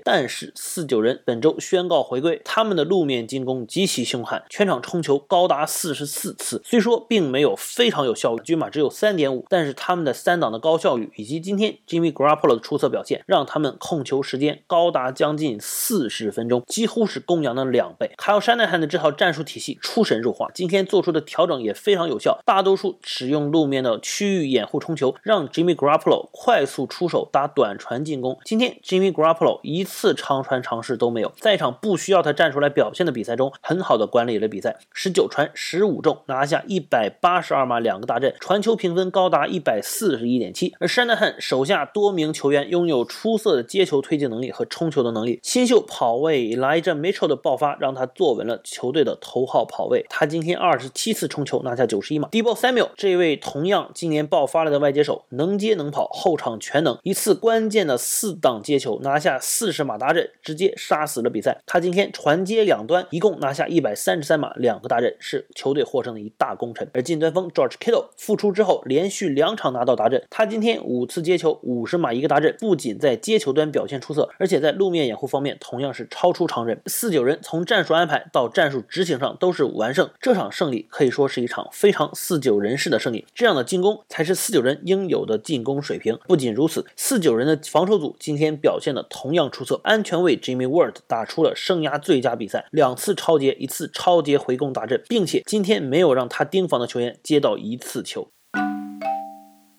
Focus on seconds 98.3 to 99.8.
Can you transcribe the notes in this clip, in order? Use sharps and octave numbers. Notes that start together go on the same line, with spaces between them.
G#3 D4 F#5 D6
E5 G5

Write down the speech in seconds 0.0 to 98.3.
但是四九人本周宣告回归，他们的路面进攻极其凶悍，全场冲球高达四十四次。虽说并没有非常有效率，均码只有三点五，但是他们的三档的高效率以及今天 Jimmy g r a p p o l o 的出色表现，让他们控球时间高达将近四十分钟，几乎是公羊的两倍。还有 Shanahan 的这套战术体系出神入化，今天做出的调整也非常有效，大多数使用路面的区域掩护冲球，让 Jimmy Garoppolo 快速出手打短传进攻。今天 Jimmy Garoppolo 一次长传尝试都没有，在一场不需要他站出来表现的比赛中，很好的管理了比赛，十九传十五中，拿下一百八十二码两个大阵，传球评分高达一百四十一点七。而 Shanahan 手下多名球员拥有出色的接球推进能力和冲球的能力，新秀跑位 Elijah Mitchell 的爆发让他坐稳了球队的头号跑位。他今天二十七次冲球拿下九十一码。Debo Samuel 这位同样今年爆发了的外接手，能接能跑，后场全能，一次关键的四档接球拿下四十码大阵，直接杀死了比赛。他今天传接两端一共拿下一百三十三码两个大阵，是球队获胜的一大功臣。而近端锋 George Kittle 复出之后，连续两场拿到达阵，他今天五次接球五十码一个达阵，不仅在接球端表现出色，而且在路面掩护方面同样是超出常人。四九人从战术安排到战术执行上都是完胜，这场胜利可以说是一场非常四九人式的胜利。这样的进攻才是四九人应有的进攻水平。不仅如此，四九人的防守组今天表现的同样出色，安全卫 Jimmy Ward 打出了生涯最佳比赛，两次超节，一次超节回攻大阵，并且今天没有让他盯防的球员接到一次球。